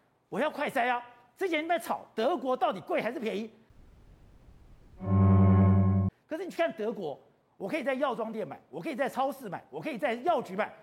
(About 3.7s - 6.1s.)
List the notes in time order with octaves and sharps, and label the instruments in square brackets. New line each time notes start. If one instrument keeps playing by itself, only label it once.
[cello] G2 F#3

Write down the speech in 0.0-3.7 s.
我要快筛啊。之前你在吵德国到底贵还是便宜，